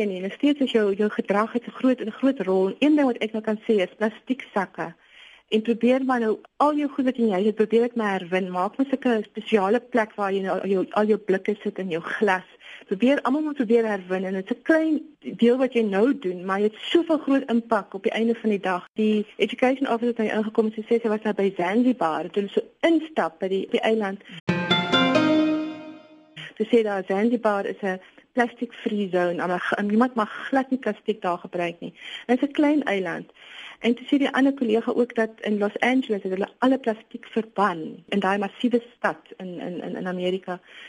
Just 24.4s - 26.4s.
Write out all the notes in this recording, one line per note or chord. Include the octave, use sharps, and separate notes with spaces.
F3
F3 F5
C4 F5
D#4 D#5